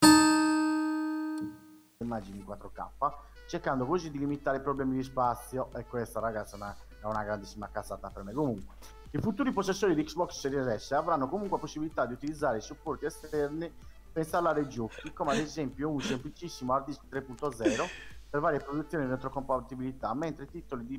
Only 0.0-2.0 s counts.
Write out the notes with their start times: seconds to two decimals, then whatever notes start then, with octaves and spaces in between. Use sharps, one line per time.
0.03 D#4 A5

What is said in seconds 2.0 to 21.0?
immagini in 4K, cercando così di limitare i problemi di spazio e questa ragazza è una, è una grandissima cazzata per me. Comunque, i futuri possessori di Xbox Series S avranno comunque la possibilità di utilizzare i supporti esterni per installare giochi, come ad esempio un semplicissimo hard disk 3.0 per varie produzioni di retrocompatibilità, mentre i titoli di